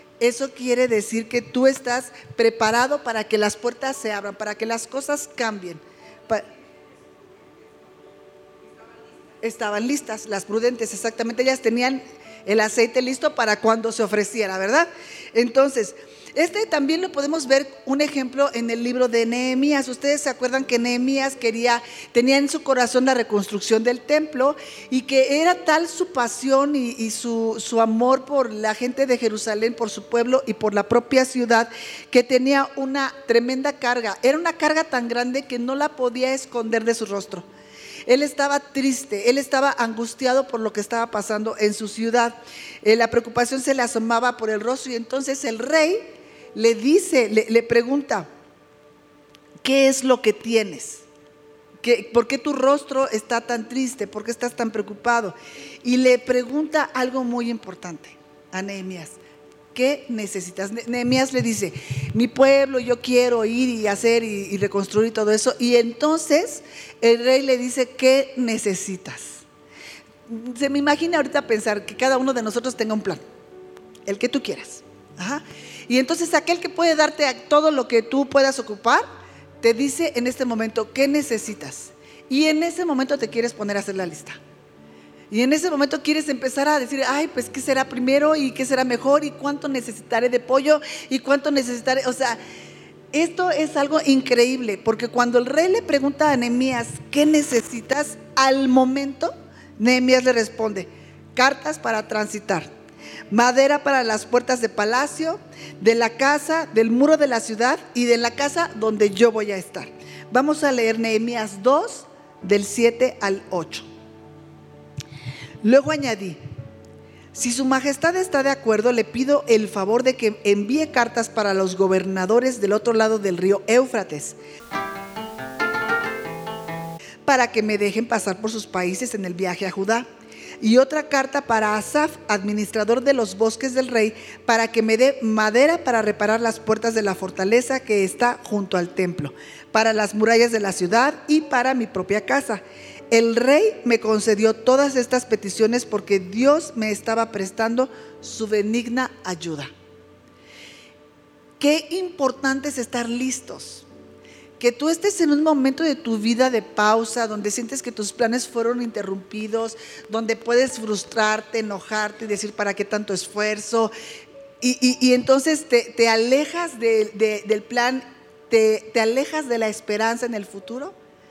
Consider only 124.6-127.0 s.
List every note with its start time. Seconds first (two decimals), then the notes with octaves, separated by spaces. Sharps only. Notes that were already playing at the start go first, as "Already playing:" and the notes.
Already playing: A#3
124.71 G3 E4 G4
124.95 G3
125.16 A3
125.38 C3
125.59 A3 F4 A4
125.74 F4 A4
125.81 A3
125.88 G4 A#4
126.01 C4 A4 C5
126.25 E3
126.47 A3
126.68 E3